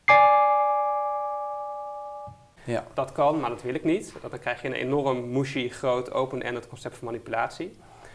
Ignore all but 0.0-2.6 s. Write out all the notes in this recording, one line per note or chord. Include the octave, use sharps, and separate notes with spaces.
D5 G#5 D6 C7